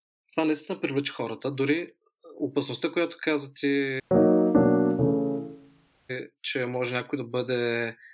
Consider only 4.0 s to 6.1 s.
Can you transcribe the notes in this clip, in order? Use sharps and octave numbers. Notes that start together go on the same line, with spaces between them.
F#3 A#3 D#4
B2 F#3 A#3 D4
C#3 E3 A3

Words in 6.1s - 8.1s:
че може някой да бъде